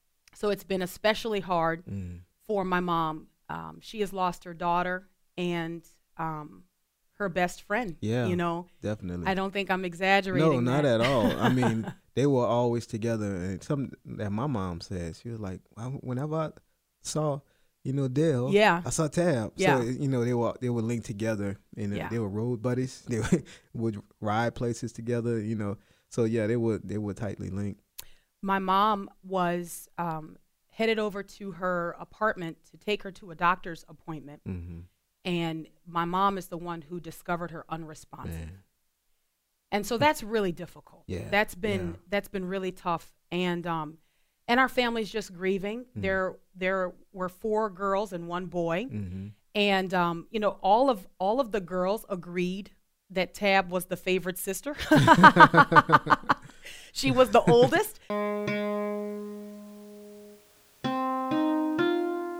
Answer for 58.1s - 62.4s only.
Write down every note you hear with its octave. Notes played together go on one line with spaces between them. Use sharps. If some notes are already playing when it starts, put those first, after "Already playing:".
Already playing: G#3
G#3
C4
D#4
F4